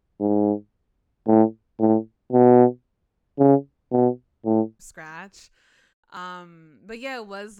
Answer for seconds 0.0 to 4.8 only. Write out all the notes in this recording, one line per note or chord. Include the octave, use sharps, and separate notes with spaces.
G#2
A2
A2
B2
C#3
B2
A2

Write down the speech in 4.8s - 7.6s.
scratch. Um, but yeah, it was